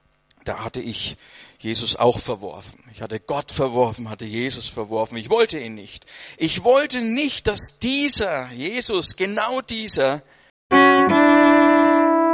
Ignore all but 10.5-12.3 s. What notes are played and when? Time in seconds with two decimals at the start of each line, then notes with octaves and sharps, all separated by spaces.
10.72 C#4 F#4
11.10 D4 E4